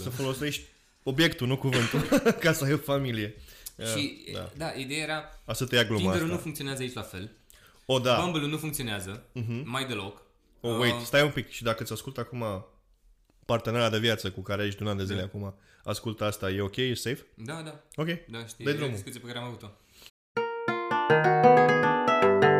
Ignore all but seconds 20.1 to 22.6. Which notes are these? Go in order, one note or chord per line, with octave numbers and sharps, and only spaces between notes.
A#4
F4
D4
D#3
F#4
B3
G#4
G#4
D4
E5
G2
D3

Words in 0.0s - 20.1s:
Trebuie să folosești obiectul, nu cuvântul, ca să ai o familie. Și, da. da, ideea era, Asta te ia gluma Tinder-ul asta. nu funcționează aici la fel. O, da. Bumble-ul nu funcționează, uh-huh. mai deloc. Oh, wait, stai un pic. Și dacă îți ascultă acum partenera de viață cu care ești de un an de zile Da. acum, ascultă asta, e ok? E safe? Da, da. Ok. Da, știi, Dai e o drumul. discuție pe care am avut-o.